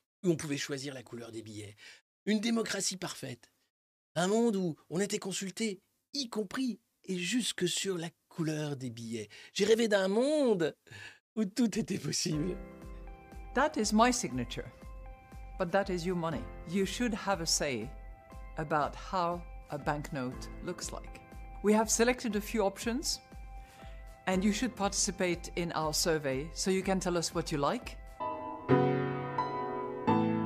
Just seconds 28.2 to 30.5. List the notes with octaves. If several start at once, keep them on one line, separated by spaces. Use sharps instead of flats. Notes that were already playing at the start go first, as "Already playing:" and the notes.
Already playing: D#3 A5 B5
C#3 F#3 B3
B5
A2 E3 B3 A5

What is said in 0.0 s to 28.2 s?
où on pouvait choisir la couleur des billets. Une démocratie parfaite. Un monde où on était consulté, y compris et jusque sur la couleur des billets. J'ai rêvé d'un monde où tout était possible. That is my signature. But that is your money. You should have a say about how a banknote looks like. We have selected a few options, and you should participate in our survey so you can tell us what you like